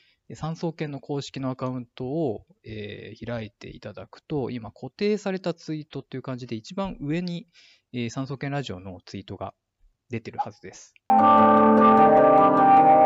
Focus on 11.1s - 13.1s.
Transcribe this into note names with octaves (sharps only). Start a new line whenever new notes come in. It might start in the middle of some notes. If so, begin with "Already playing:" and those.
Already playing: A3 C4
A2 D4
A2
A3
C3 D4
D#3
C3
G3
C3
D#3